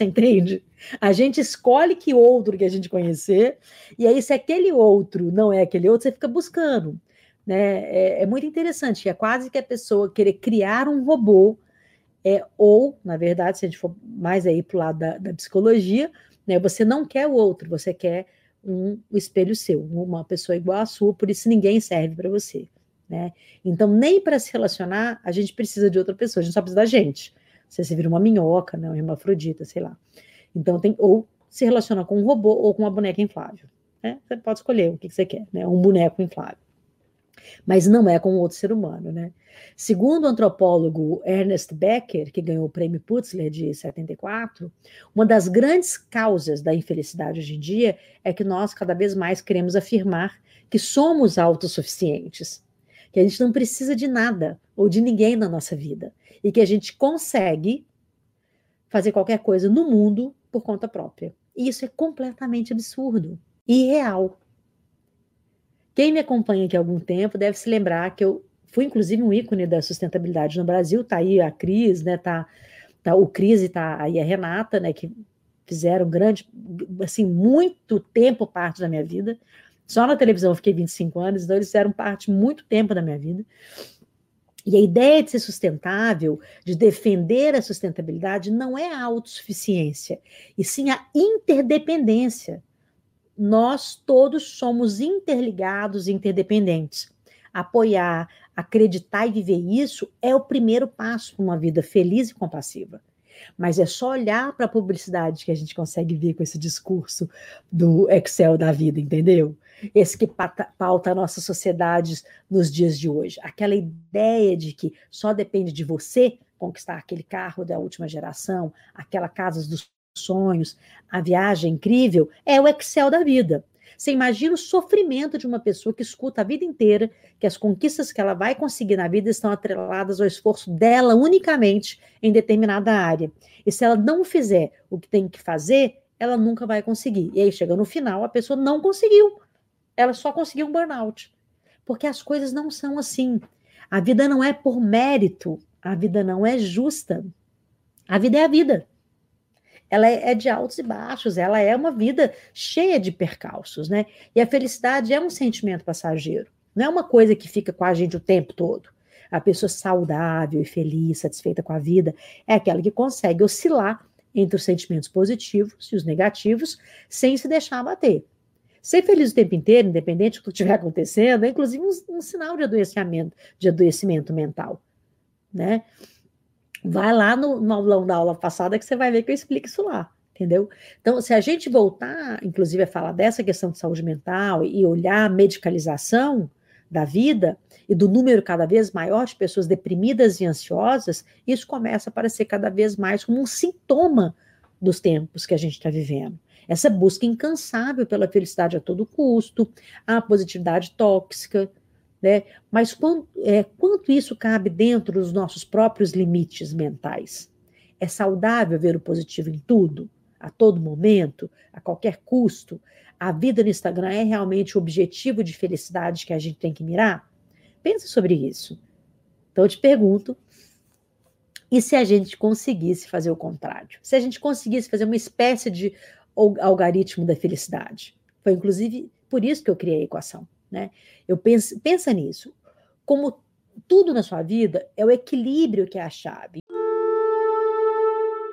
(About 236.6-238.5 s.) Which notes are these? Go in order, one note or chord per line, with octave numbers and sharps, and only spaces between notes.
F4 G#4 A4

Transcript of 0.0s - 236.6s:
você entende? A gente escolhe que outro que a gente conhecer, e aí, se aquele outro não é aquele outro, você fica buscando. Né? É, é muito interessante, é quase que a pessoa querer criar um robô é, ou, na verdade, se a gente for mais aí para o lado da, da, psicologia, né, você não quer o outro, você quer um, espelho seu, uma pessoa igual à sua, por isso ninguém serve para você. Né? Então, nem para se relacionar, a gente precisa de outra pessoa, a gente só precisa da gente. Você se vira uma minhoca, né, uma hermafrodita, sei lá. Então, tem, ou se relaciona com um robô ou com uma boneca inflável. Né? Você pode escolher o que, que você quer, né? Um boneco inflável mas não é com outro ser humano, né? Segundo o antropólogo Ernest Becker, que ganhou o prêmio Putzler de 74, uma das grandes causas da infelicidade hoje em dia é que nós cada vez mais queremos afirmar que somos autossuficientes, que a gente não precisa de nada ou de ninguém na nossa vida e que a gente consegue fazer qualquer coisa no mundo por conta própria. E isso é completamente absurdo e irreal. Quem me acompanha aqui há algum tempo deve se lembrar que eu fui, inclusive, um ícone da sustentabilidade no Brasil. Tá aí a Cris, né? Tá, tá o Cris e tá aí a Renata, né? Que fizeram grande, assim, muito tempo parte da minha vida. Só na televisão eu fiquei 25 anos, então eles fizeram parte muito tempo da minha vida. E a ideia de ser sustentável, de defender a sustentabilidade, não é a autossuficiência, e sim a interdependência nós todos somos interligados e interdependentes. Apoiar, acreditar e viver isso é o primeiro passo para uma vida feliz e compassiva. Mas é só olhar para a publicidade que a gente consegue ver com esse discurso do Excel da vida, entendeu? Esse que pauta a nossa sociedade nos dias de hoje. Aquela ideia de que só depende de você conquistar aquele carro da última geração, aquela casa dos sonhos, a viagem incrível, é o Excel da vida. Você imagina o sofrimento de uma pessoa que escuta a vida inteira que as conquistas que ela vai conseguir na vida estão atreladas ao esforço dela unicamente em determinada área. E se ela não fizer o que tem que fazer, ela nunca vai conseguir. E aí chega no final, a pessoa não conseguiu. Ela só conseguiu um burnout. Porque as coisas não são assim. A vida não é por mérito, a vida não é justa. A vida é a vida ela é, é de altos e baixos, ela é uma vida cheia de percalços, né? E a felicidade é um sentimento passageiro, não é uma coisa que fica com a gente o tempo todo. A pessoa saudável e feliz, satisfeita com a vida, é aquela que consegue oscilar entre os sentimentos positivos e os negativos, sem se deixar abater. Ser feliz o tempo inteiro, independente do que estiver acontecendo, é inclusive um, um sinal de adoecimento, de adoecimento mental, né? Vai lá no, no aulão da aula passada que você vai ver que eu explico isso lá. entendeu? Então, se a gente voltar, inclusive, a falar dessa questão de saúde mental e olhar a medicalização da vida e do número cada vez maior de pessoas deprimidas e ansiosas, isso começa a aparecer cada vez mais como um sintoma dos tempos que a gente está vivendo. Essa busca incansável pela felicidade a todo custo, a positividade tóxica, né? Mas quanto, é, quanto isso cabe dentro dos nossos próprios limites mentais? É saudável ver o positivo em tudo? a todo momento, a qualquer custo, a vida no Instagram é realmente o objetivo de felicidade que a gente tem que mirar? Pense sobre isso. Então eu te pergunto, e se a gente conseguisse fazer o contrário? Se a gente conseguisse fazer uma espécie de algoritmo da felicidade? Foi inclusive por isso que eu criei a equação, né? Eu penso, pensa nisso. Como tudo na sua vida é o equilíbrio que é a chave.